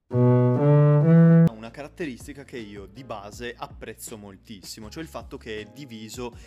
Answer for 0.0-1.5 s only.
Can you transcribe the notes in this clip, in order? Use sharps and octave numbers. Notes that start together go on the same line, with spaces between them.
B2
D3
E3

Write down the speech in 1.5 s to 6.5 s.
una caratteristica che io di base apprezzo moltissimo, cioè cioè il fatto che è diviso